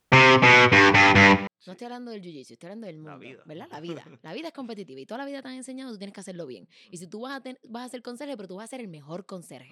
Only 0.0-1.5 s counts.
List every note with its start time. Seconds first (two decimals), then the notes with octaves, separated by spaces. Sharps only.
0.13 C3
0.43 B2
0.72 G2
0.94 G2
1.15 G2